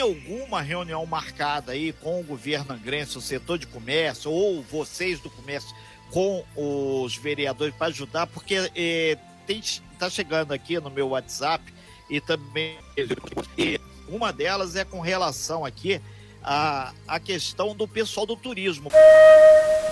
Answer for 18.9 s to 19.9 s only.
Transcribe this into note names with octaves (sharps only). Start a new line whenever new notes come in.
D#5